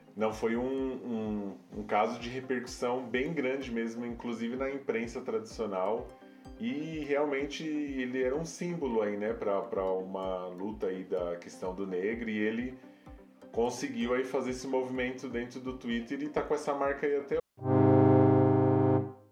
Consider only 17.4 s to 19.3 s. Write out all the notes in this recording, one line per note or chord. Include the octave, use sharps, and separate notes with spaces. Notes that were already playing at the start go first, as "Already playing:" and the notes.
G#2 C3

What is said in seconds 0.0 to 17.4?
Não, foi um, um, um caso de repercussão bem grande mesmo, inclusive na imprensa tradicional. E realmente ele era um símbolo aí, né, para uma luta aí da questão do negro e ele conseguiu aí fazer esse movimento dentro do Twitter e tá com essa marca aí até